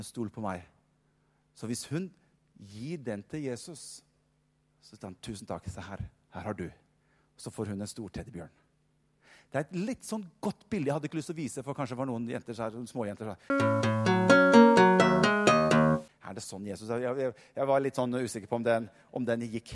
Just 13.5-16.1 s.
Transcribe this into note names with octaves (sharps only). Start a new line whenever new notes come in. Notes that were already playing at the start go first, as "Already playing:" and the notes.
Already playing: C#4
A2
A2
F#3
C#4
A#3
F#3
D#2 E5
G#3
D#2 D#5
D#2